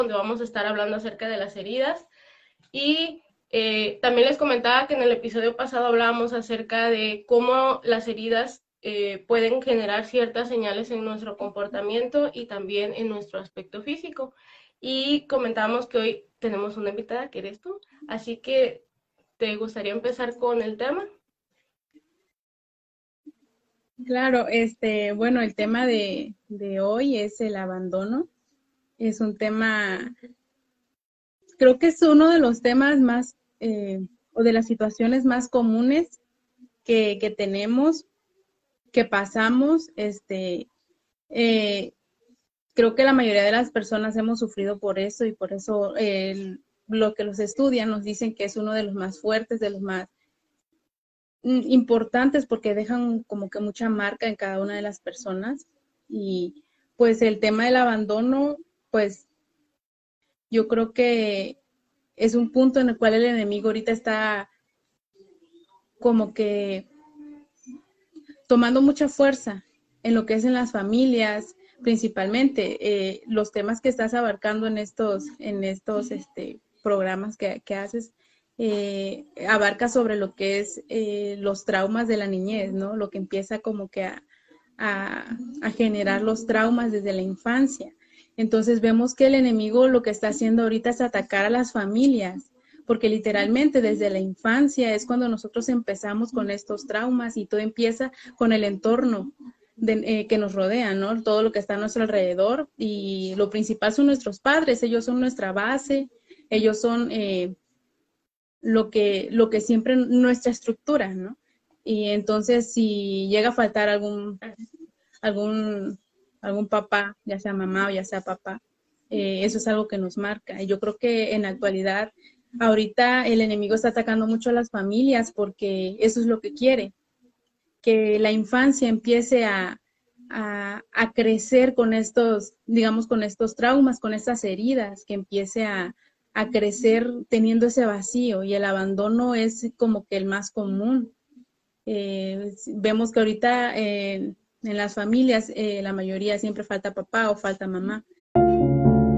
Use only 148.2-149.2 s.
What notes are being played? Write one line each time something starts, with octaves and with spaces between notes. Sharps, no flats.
D2 F4 F5
C#3
D2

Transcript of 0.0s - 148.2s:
donde vamos a estar hablando acerca de las heridas y eh, también les comentaba que en el episodio pasado hablábamos acerca de cómo las heridas eh, pueden generar ciertas señales en nuestro comportamiento y también en nuestro aspecto físico. Y comentábamos que hoy tenemos una invitada que eres tú, así que ¿Te gustaría empezar con el tema? Claro, este, bueno, el tema de, hoy es el abandono. Es un tema, creo que es uno de los temas más, eh, o de las situaciones más comunes que, tenemos, que pasamos, este, eh, creo que la mayoría de las personas hemos sufrido por eso y por eso el, lo que los estudian nos dicen que es uno de los más fuertes, de los más mm, importantes porque dejan como que mucha marca en cada una de las personas. Y pues el tema del abandono, pues yo creo que es un punto en el cual el enemigo ahorita está como que tomando mucha fuerza en lo que es en las familias, principalmente eh, los temas que estás abarcando en estos, en estos, este, programas que, haces, eh, abarca sobre lo que es eh, los traumas de la niñez, ¿no? Lo que empieza como que a, generar los traumas desde la infancia. Entonces vemos que el enemigo lo que está haciendo ahorita es atacar a las familias, porque literalmente desde la infancia es cuando nosotros empezamos con estos traumas y todo empieza con el entorno eh, que nos rodea, ¿no? Todo lo que está a nuestro alrededor y lo principal son nuestros padres, ellos son nuestra base, ellos son eh, lo, que, lo que siempre nuestra estructura, ¿no? Y entonces si llega a faltar algún, algún, algún papá, ya sea mamá o ya sea papá, eh, eso es algo que nos marca. Y yo creo que en la actualidad, ahorita el enemigo está atacando mucho a las familias porque eso es lo que quiere, que la infancia empiece a, a, a, crecer con estos, digamos, con estos traumas, con estas heridas, que empiece a, a crecer teniendo ese vacío y el abandono es como que el más común. Eh, vemos que ahorita en las familias eh, la mayoría siempre falta papá o falta mamá,